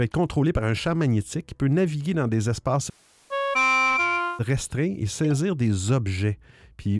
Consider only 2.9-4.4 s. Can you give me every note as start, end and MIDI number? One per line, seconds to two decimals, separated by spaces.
3.32 3.54 73
3.55 3.94 60
3.55 4.16 98
3.99 4.35 65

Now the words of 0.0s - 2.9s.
être contrôlée par un champ magnétique, qui peut naviguer dans des espaces